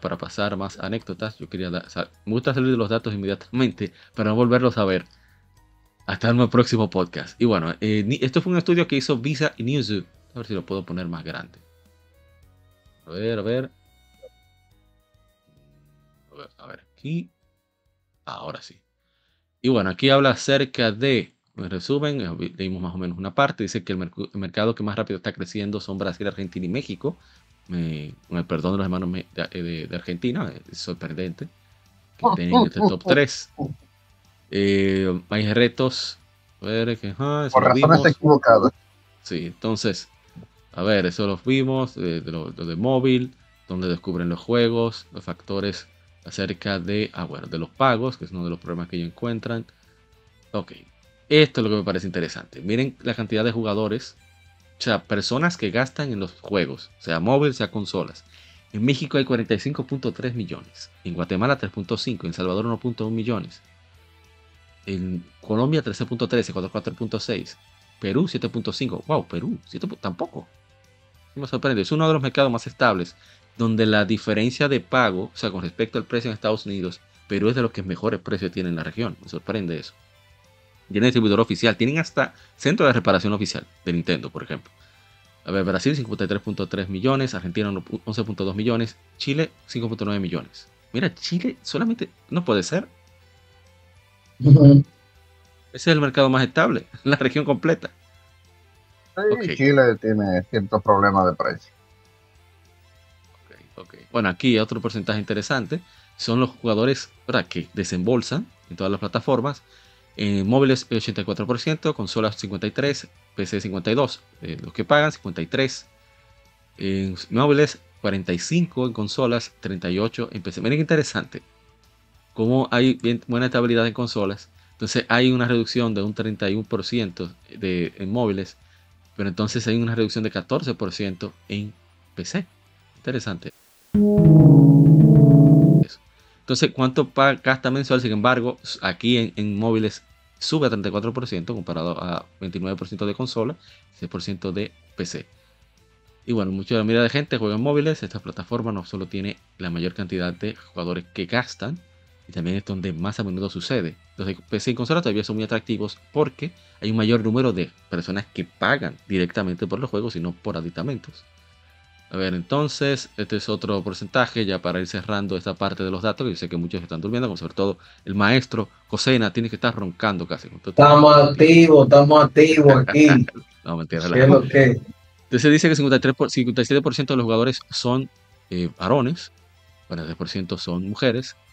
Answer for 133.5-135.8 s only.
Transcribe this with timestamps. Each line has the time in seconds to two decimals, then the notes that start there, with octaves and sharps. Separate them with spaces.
133.95 G#3
134.18 E3
134.25 D#3
134.40 C#3
134.86 D#3
135.00 A3
135.16 C#3
135.31 D#3
135.47 E3
135.62 F#3